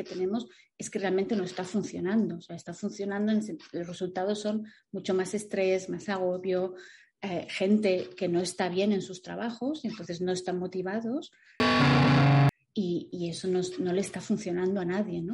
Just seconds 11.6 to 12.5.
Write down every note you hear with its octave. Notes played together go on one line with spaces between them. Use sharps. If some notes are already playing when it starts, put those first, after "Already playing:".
Already playing: B3 A4
C#3
C#3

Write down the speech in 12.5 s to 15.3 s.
y, eso no, le está funcionando a nadie, ¿no?